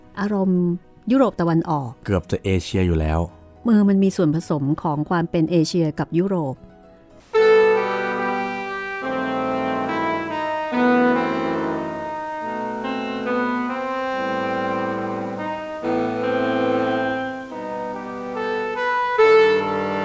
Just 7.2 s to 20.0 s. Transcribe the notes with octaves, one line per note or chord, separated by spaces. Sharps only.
B2 G3 B3 A4
G4
G4
G2 D#3 F#3 A3 C4
E4
D#4
F#2 E3 A3 B3
C4
D#4
B2 A3
C4
B3
C4
A2 G3 B3
C4
D#4
A2 E3 B3
C4
B2 G3 B3 D#4
G4
A4
B4
G2 D#3 G3 A4
A4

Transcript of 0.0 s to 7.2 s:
อารมณ์ยุโรปตะวันออก เกือบจะเอเชียอยู่แล้วเมื่อมันมีส่วนผสมของความเป็นเอเชียกับยุโรป